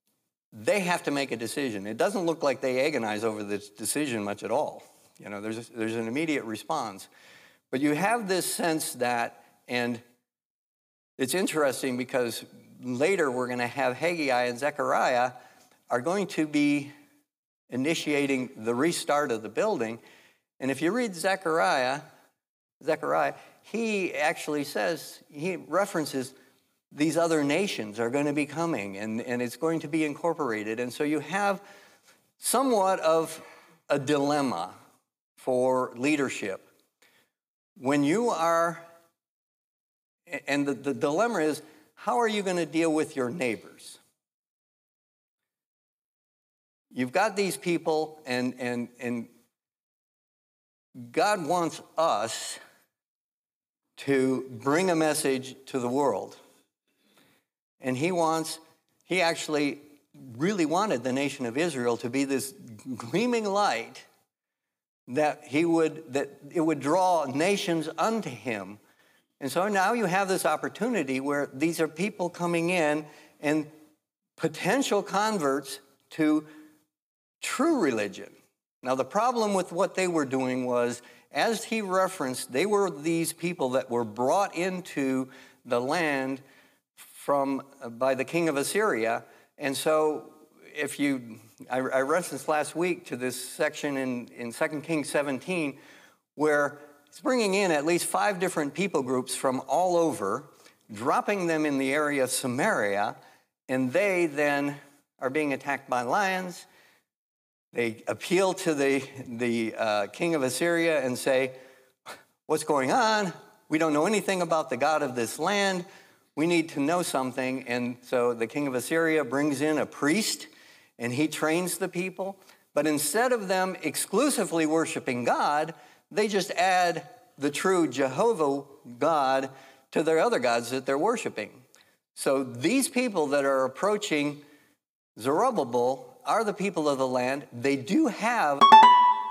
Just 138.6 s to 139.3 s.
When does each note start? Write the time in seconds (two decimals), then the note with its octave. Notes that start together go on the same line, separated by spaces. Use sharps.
138.61 C#6
138.72 A5
138.83 B5